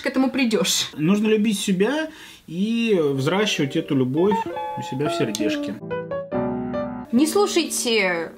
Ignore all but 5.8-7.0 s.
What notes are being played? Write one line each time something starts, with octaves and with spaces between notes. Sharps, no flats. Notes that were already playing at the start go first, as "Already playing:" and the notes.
Already playing: A2 E3 G3
B4
C#5
C#2 B2 F#3 D5
D5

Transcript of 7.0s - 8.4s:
Не слушайте